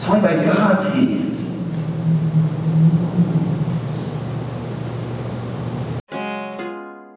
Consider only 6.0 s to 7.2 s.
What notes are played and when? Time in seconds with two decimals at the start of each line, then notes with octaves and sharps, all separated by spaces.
6.11 C#3 F#3 G#3 C#4
6.59 G#3 B3 F4 G#4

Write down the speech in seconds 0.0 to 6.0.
It's only by God's hand.